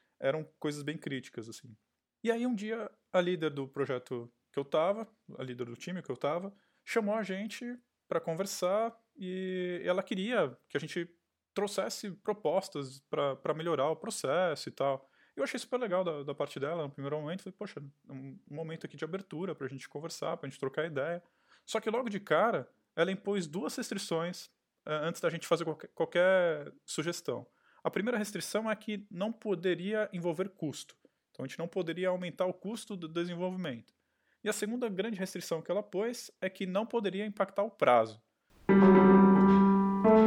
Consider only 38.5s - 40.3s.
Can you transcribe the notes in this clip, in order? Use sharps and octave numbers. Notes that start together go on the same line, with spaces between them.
G3
F#3
G3
G3
A3